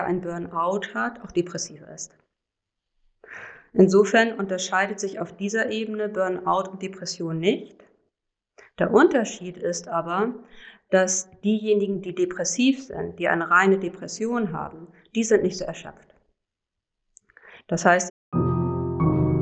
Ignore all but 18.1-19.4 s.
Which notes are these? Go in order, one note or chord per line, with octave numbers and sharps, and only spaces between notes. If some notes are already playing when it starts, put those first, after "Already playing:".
F2 C3 F3 D#6
F1 D#2 D#3 F#3 C#6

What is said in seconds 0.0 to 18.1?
ein Burnout hat, auch depressiv ist. Insofern unterscheidet sich auf dieser Ebene Burnout und Depression nicht. Der Unterschied ist aber, dass diejenigen, die depressiv sind, die eine reine Depression haben, die sind nicht so erschöpft. Das heißt,